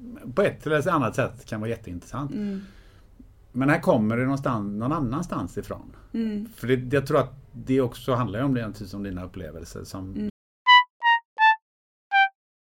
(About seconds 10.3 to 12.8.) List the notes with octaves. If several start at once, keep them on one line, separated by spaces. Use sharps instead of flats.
B5
A#5
A5
G5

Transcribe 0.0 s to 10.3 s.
på ett eller annat sätt kan vara jätteintressant. Mm. Men här kommer det någonstans, någon annanstans ifrån. Mm. För det, jag tror att det också handlar om det, om dina upplevelser som, mm.